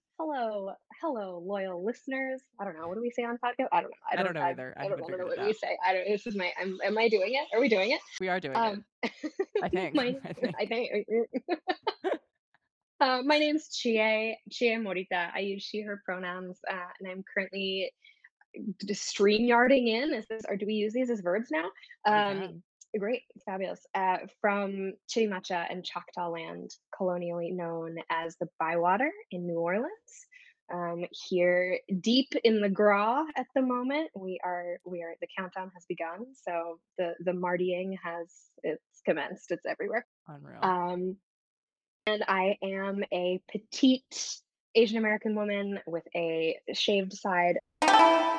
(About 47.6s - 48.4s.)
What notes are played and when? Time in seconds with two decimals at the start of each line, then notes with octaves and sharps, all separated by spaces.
47.82 D#4
47.88 G4
47.93 A4
47.99 E4